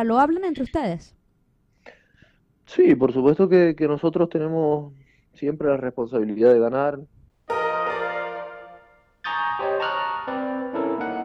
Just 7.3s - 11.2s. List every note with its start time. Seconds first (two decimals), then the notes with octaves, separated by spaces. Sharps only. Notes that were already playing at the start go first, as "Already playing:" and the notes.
7.50 F3 A#4 D#5
7.86 A#4 D5 F5
9.24 G#5 A#5 C#6 D#6 G6 A6
9.59 G4 C5 C#5 D#5
9.80 A5 A#5 C#6 D#6 F6 F#6
10.27 C4 B4 D5
10.73 C#4 E4 A4 A#4
10.98 A#3 D#4 F#5